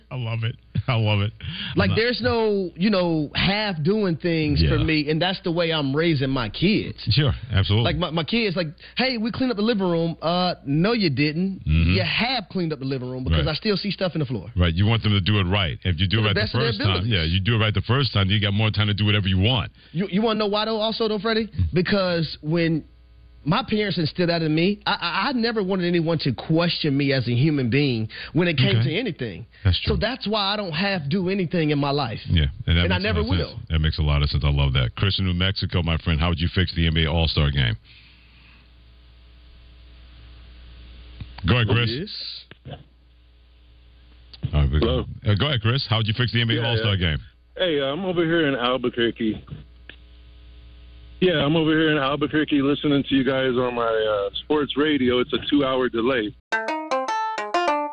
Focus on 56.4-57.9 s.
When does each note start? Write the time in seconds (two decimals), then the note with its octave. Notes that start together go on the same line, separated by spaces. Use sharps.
56.52 A3
56.68 D#4
56.91 C4
57.08 A4
57.38 G#3
57.54 F4
57.68 D4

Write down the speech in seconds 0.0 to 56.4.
I love it. I love it. Like there's no, you know, half doing things for me, and that's the way I'm raising my kids. Sure, absolutely. Like my, my kids, like, hey, we cleaned up the living room. Uh, no, you didn't. Mhm. You have cleaned up the living room because Right. I still see stuff in the floor. Right, you want them to do it right. If you do it right the first time, yeah, you do it right the first time, you got more time to do whatever you want. You you want to know why though? Also though, Freddie, Mm-hmm. because when my parents instilled that in me, I, I, I never wanted anyone to question me as a human being when it came Okay. to anything. That's true. So that's why I don't have to do anything in my life. Yeah, and, And I never will. sense. That makes a lot of sense. I love that. Chris in New Mexico, my friend, how would you fix the NBA All Star game? Go ahead, Chris. All right, we- Hello? Uh, go ahead, Chris. How would you fix the NBA Yeah, All Star yeah. game? Hey, uh, I'm over here in Albuquerque. Yeah, I'm over here in Albuquerque listening to you guys on my uh, sports radio. It's a two-hour delay.